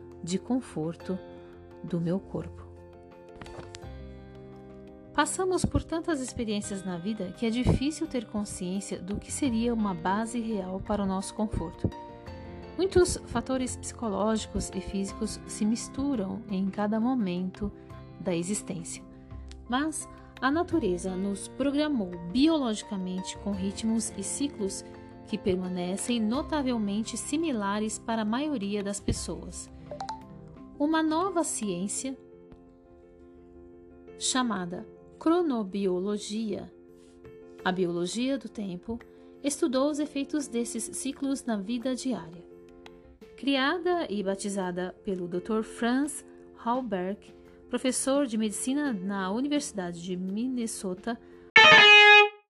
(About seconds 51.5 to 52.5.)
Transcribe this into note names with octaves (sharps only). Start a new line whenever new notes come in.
A4
D#5
A4
G#4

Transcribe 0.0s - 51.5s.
de conforto do meu corpo. Passamos por tantas experiências na vida que é difícil ter consciência do que seria uma base real para o nosso conforto. Muitos fatores psicológicos e físicos se misturam em cada momento da existência. Mas a natureza nos programou biologicamente com ritmos e ciclos que permanecem notavelmente similares para a maioria das pessoas. Uma nova ciência chamada cronobiologia, a biologia do tempo, estudou os efeitos desses ciclos na vida diária. Criada e batizada pelo Dr. Franz Halberg, professor de medicina na Universidade de Minnesota,